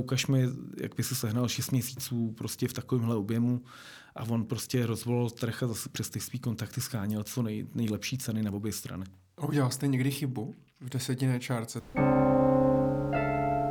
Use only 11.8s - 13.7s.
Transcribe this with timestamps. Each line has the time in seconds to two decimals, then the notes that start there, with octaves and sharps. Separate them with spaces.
11.96 C#2 C4 D4 C#7
13.13 A4 E5 F5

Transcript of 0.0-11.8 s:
ukaž mi, jak by se sehnal 6 měsíců prostě v takovémhle objemu a on prostě rozvolal trh a zase přes ty svý kontakty scháněl co nej, nejlepší ceny na obě strany. Udělal jste někdy chybu? V desetinné čárce